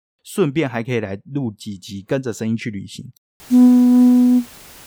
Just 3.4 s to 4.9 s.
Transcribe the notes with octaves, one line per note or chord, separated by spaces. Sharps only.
B3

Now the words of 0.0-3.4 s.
顺便还可以来录几集，跟着声音去旅行。